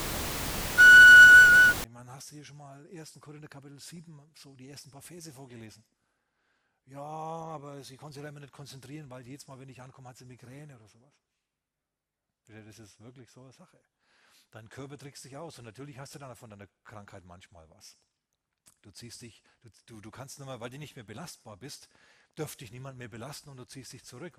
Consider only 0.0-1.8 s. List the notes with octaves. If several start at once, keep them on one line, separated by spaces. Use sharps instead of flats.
F#6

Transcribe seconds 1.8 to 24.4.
Ich meine, hast du hier schon mal 1. Korinther Kapitel 7, so die ersten paar Verse vorgelesen? Ja, aber sie konnte sich immer nicht konzentrieren, weil jedes Mal, wenn ich ankomme, hat sie Migräne oder sowas. Das ist wirklich so eine Sache. Dein Körper trickst dich aus und natürlich hast du dann von deiner Krankheit manchmal was. Du ziehst dich, du, du kannst nicht mehr, weil du nicht mehr belastbar bist, dürfte dich niemand mehr belasten und du ziehst dich zurück.